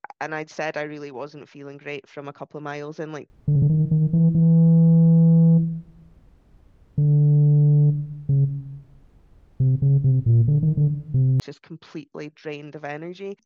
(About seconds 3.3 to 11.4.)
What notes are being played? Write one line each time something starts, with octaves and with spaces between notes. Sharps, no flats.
D3
C#3
D3
D#3
D#3
E3
E3
D3
C#3
C3
C#3
C3
A#2
D3
D#3
D3
C3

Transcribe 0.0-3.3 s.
and I'd said I really wasn't feeling great from a couple of miles in, like